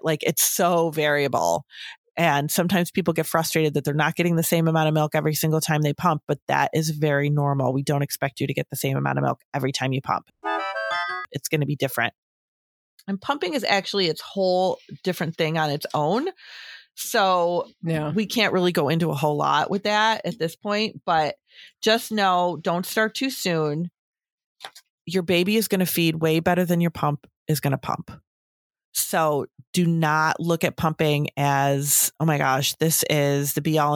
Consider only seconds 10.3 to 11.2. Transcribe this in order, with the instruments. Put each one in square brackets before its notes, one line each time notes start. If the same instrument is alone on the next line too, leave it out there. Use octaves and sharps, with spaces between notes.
[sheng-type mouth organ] E4 G#4 F#5 [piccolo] A5
[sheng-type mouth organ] D5 G5 B5 [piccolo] E6
[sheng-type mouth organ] C#5 E5 [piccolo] G6
[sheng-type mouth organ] F5 A5 C6 [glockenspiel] D#6 B6
[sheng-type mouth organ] F#4 [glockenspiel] G#6